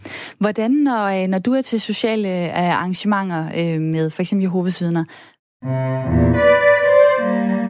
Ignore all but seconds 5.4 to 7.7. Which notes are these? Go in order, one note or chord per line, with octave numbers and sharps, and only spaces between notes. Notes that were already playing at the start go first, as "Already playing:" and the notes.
C3
E2 A#2
B4 D5
C5 D5
G3 A#3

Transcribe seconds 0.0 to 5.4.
Hvordan, når, når du er til sociale arrangementer med for eksempel Jehovas vidner,